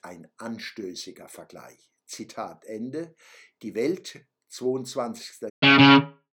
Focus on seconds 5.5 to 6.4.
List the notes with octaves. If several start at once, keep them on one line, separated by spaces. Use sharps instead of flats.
C#3
C#3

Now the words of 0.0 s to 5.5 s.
ein anstößiger Vergleich. Zitat Ende. Die Welt, 22.